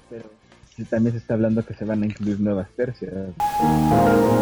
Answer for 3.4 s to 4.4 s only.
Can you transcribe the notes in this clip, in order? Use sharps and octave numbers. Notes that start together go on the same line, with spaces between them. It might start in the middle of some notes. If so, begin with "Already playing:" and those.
Already playing: G#5
D#2 D#3 A#3
A#2 G#3 C4 D#4 F5
A#4
A#2 G#3 C4 D#4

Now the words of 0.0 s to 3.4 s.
Pero también se está hablando que se van a incluir nuevas tercias, ¿no?